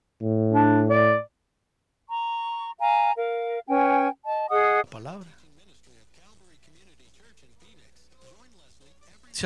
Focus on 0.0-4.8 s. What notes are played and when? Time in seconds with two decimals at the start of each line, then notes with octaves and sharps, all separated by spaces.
0.22 A2
0.53 D4
0.89 D5
2.09 A#5 C#6
2.80 F5 G#5 A#5
3.16 A#4 F5
3.68 C#4 B4 G5 G#5
4.25 D#5 A5
4.50 G#4 D#5 F#5 D#6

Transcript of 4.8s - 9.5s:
palabra. Si